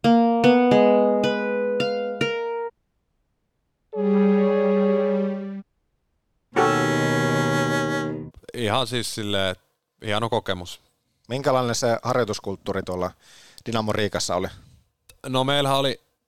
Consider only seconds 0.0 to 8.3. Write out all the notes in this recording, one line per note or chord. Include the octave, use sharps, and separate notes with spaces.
A#3
B3
G#3
B4
F5
A#4
G3 G#4 C#5
D#2 B2 D#3 C#4 F#4 G4 A4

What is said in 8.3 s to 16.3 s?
ihan siis silleen, hieno kokemus. Minkälainen se harjoituskulttuuri tuolla Dynamo Riikassa oli? No meillähän oli